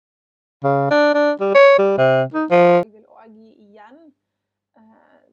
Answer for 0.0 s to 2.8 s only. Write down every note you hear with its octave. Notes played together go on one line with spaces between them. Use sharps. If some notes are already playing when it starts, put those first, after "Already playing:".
C#3
D4
D4
G3
C#5
G3
C3
D#4
F3